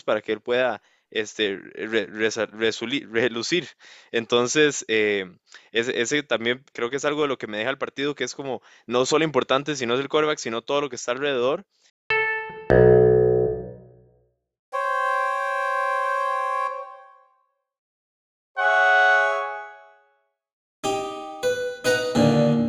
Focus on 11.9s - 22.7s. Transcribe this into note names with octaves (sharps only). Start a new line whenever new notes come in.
A4
B1
C5 C#5 G5
G#4 C#5 E5 F#5
D#4 G4
B4
D#4 B4 F#5 A#5
D#2 A#2 D3